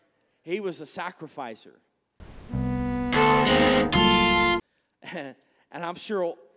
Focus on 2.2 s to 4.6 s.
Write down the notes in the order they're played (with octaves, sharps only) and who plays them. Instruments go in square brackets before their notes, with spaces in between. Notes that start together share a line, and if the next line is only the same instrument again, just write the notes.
[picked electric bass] C2 [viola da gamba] B3
[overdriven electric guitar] D2 [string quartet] A4
[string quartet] D#2 [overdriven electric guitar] G#3 C4
[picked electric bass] C#2 F#3 G3 [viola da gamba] A#3 [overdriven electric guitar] F4 [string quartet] A4